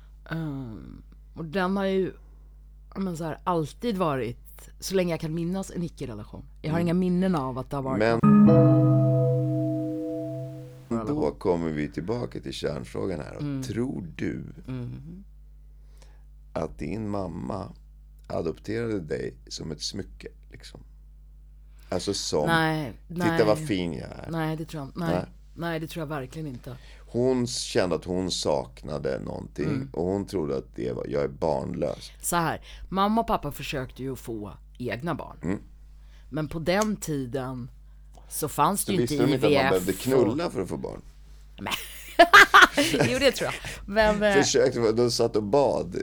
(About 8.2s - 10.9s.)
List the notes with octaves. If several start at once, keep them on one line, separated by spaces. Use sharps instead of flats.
D3 G#3 D#6
C3 D#4 B4 E5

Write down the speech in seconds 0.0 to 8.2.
Ehm, och den har ju men så här, alltid varit, så länge jag kan minnas, en icke-relation. Jag har inga minnen av att det har varit Men